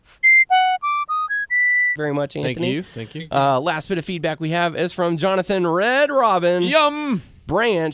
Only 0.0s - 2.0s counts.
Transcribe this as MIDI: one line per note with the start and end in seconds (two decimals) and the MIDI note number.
0.24 0.42 96
0.50 0.76 78
0.82 1.03 86
1.09 1.28 87
1.29 1.44 92
1.50 1.92 95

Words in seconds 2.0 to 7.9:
very much, Anthony. Thank you, thank you. Uh, last bit of feedback we have is from Jonathan Red Robin. Yum. Branch